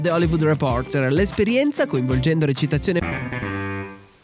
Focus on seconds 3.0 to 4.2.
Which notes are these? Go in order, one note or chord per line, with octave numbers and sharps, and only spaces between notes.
E2
C3
B2
B2
G2